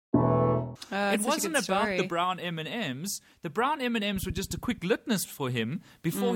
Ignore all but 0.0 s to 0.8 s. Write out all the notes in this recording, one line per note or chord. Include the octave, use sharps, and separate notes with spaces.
E1 E3 A3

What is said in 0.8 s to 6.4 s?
Uh, it wasn't about the brown M&Ms. The brown M&Ms were just a quick litmus for him before mm.